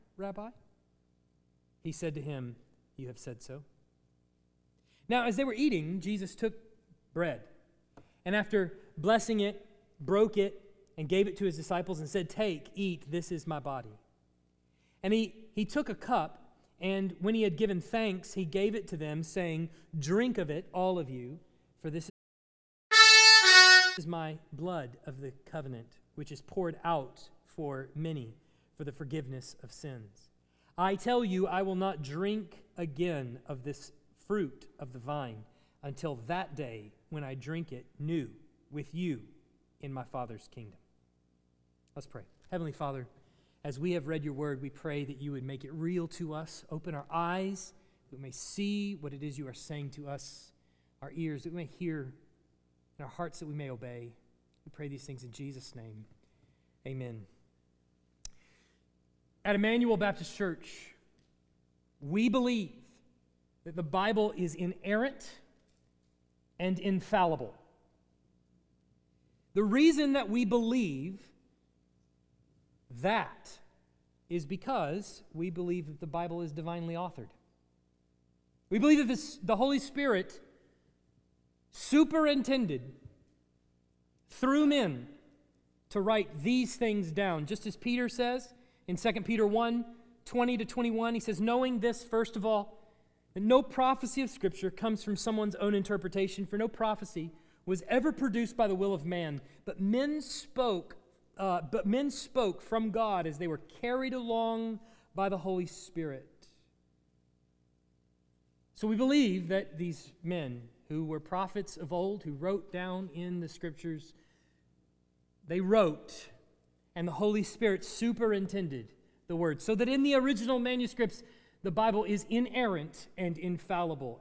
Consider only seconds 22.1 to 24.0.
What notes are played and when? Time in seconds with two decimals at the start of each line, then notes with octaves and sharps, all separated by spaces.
22.93 A4
23.44 F#4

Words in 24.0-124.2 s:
is my blood of the covenant, which is poured out for many for the forgiveness of sins. I tell you, I will not drink again of this fruit of the vine until that day when I drink it new with you in my Father's kingdom. Let's pray. Heavenly Father, as we have read your word, we pray that you would make it real to us, open our eyes, that we may see what it is you are saying to us, our ears, that we may hear in our hearts that we may obey. We pray these things in Jesus' name. Amen. At Emmanuel Baptist Church, we believe that the Bible is inerrant and infallible. The reason that we believe that is because we believe that the Bible is divinely authored. We believe that this, the Holy Spirit superintended through men to write these things down, just as Peter says in 2 Peter 1 20 to 21, he says, Knowing this, first of all, that no prophecy of Scripture comes from someone's own interpretation, for no prophecy was ever produced by the will of man, but men spoke, uh, but men spoke from God as they were carried along by the Holy Spirit. So we believe that these men who were prophets of old, who wrote down in the scriptures, they wrote, and the Holy Spirit superintended the words, so that in the original manuscripts, the Bible is inerrant and infallible.